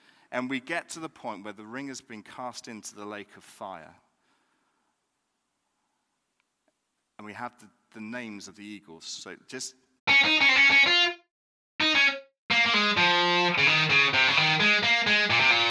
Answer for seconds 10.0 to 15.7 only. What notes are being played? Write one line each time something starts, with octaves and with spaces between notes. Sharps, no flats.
C#4
D#4
C#4
C4
C#4
C#4
F4
D#4
C#4
A#3
A#3
G#3
F3
C#3
D#3
C#3
C3
C#3
D#3
G#3
A#3
G#3
A#2
C3
A#2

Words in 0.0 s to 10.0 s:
And we get to the point where the ring has been cast into the lake of fire. And we have the, the names of the eagles. So just